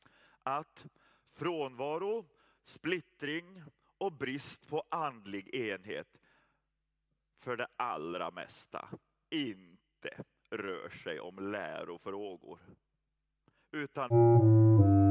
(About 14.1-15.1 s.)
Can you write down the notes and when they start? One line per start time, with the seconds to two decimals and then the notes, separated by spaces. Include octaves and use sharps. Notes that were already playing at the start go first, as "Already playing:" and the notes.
Already playing: A#2
14.37 A2
14.78 G2